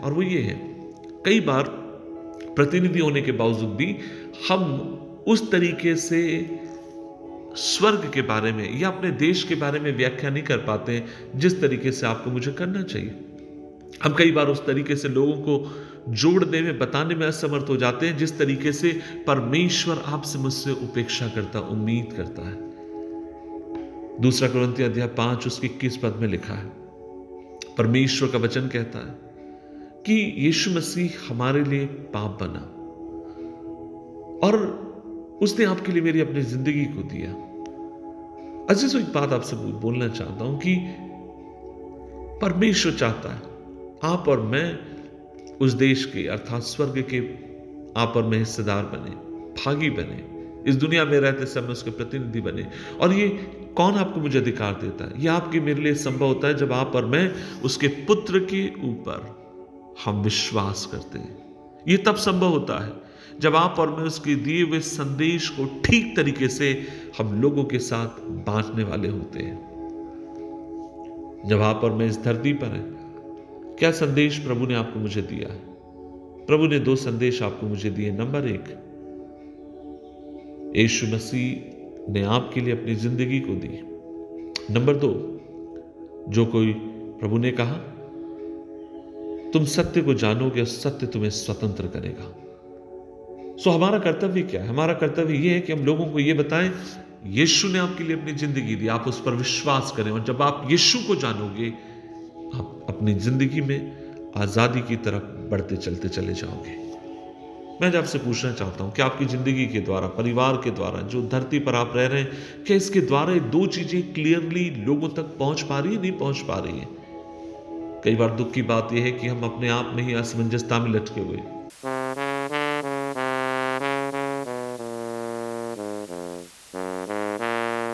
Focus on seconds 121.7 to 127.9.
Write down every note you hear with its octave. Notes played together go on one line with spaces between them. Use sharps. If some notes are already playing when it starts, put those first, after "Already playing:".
C3
C#3
D3
C#3
C3
C#3
C#3
B2
A#2
G#2
F2
F#2
G#2
A#2